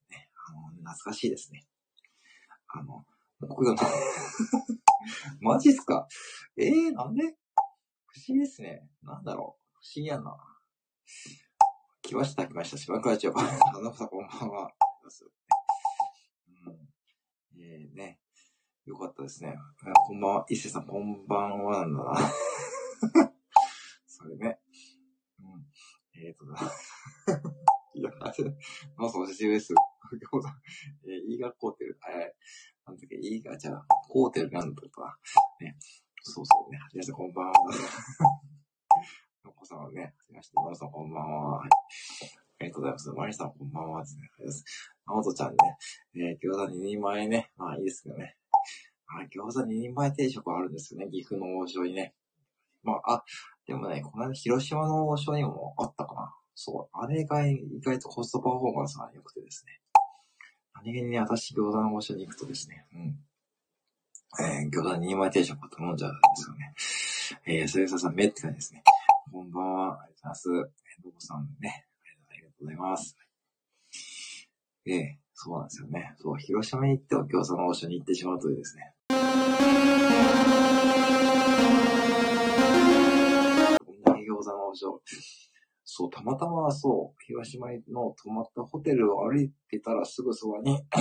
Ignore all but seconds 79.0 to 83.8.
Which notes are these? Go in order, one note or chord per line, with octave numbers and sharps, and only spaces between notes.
C4
C#4
A#3
C4
C4
C4
A#3
C4
F4
C#4
D#4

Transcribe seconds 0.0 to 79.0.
ねあの、懐かしいですね。あの、木魚の、マジっすか？ええー、なんで？不思議ですね。なんだろう。不思議やな。来ました、来ました。島倉千代子。あのさん、こんばんは。うん。えー、ね。よかったですね。こんばんは。伊勢さん、こんばんはなんだな。それね。うん。えーとな。いや、まず、お久しぶりです。えー、いいがこうてる。えー、なんだっけ、いいが、じゃあ、こうてるなんだとか。ね。そうそうね。はじめまして、こんばんは。のこさんはね、はじめまして、まるさんこんばんは。はいありがとうございます。マリさんこんばんはですね。ありがとうございます。なおとちゃんね、えー、餃子2人前ね。まあいいですけどね。あ、餃子2人前定食あるんですよね。岐阜の王将にね。まあ、あ、でもね、この間広島の王将にもあったかな。そう。あれが意外とコストパフォーマンスが良くてですね。何気にね、私餃子の王将に行くとですね、うん。えー、餃子2人前定食頼んじゃうんですよね。えー、それささん、めって感じですね。こんばんは。ありがとうございます。えー、どこさんね、ありがとうございます。ええー、そうなんですよね。そう、広島に行っては餃子の王将に行ってしまうというですね。